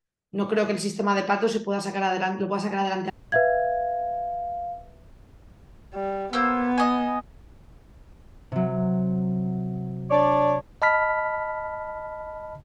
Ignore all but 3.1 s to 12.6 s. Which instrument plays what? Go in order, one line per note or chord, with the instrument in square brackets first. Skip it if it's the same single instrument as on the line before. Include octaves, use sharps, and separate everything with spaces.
[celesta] B4 E5 G#6 [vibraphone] F5
[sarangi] G3
[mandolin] A#3 C5 E6 [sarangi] B3
[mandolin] D#5 G#5
[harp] C3 F#3
[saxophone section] D4 C#5 D5
[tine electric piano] D#5 A5 B5 F6 B6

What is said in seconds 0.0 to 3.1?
No creo que el sistema de pato se pueda sacar adelante, lo pueda sacar adelante